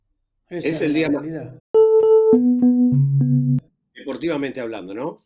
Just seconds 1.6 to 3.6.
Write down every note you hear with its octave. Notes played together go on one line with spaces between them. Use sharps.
A4
A4
B3
B3
C#3
B3